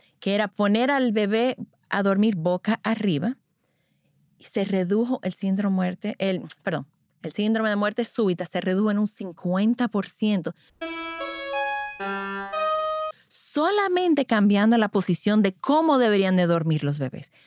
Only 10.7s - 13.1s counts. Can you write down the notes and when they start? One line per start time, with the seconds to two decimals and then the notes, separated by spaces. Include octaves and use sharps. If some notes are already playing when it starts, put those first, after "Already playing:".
10.81 E4
11.20 C#5
11.53 G#5
12.00 G3
12.53 D#5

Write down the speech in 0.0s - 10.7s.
que era poner al bebé a dormir boca arriba, se redujo el síndrome de muerte, el, perdón, el síndrome de muerte súbita se redujo en un 50%,